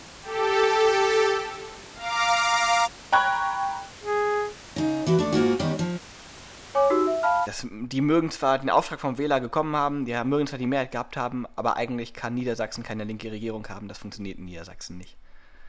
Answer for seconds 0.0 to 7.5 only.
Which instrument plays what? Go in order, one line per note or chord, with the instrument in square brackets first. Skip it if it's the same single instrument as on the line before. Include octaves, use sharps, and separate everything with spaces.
[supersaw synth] G4 A4
F5 A#5 D6
[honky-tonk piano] G5 A#5 B5 C#6 F#6 G#6
[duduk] G#4
[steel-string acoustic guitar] C#3 D#4
E3 F#4 B4
A3 D4
G#2 A#3 F4 F#4
D#3 G3 B3 C#4 G4
F3
[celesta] C#5 G#5 D6
D#4 F#4 G4 E6
E5
F5 A5 B5 F6